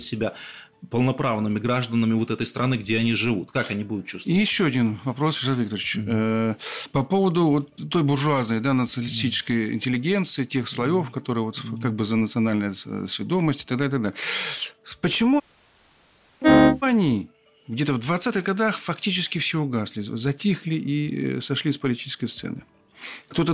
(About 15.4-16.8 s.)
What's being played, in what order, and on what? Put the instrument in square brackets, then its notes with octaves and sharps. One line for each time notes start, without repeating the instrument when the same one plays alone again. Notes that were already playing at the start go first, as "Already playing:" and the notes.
[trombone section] D2 C4 [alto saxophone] D#4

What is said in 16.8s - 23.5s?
они где-то в 20-х годах фактически все угасли, затихли и э, сошли с политической сцены? Кто-то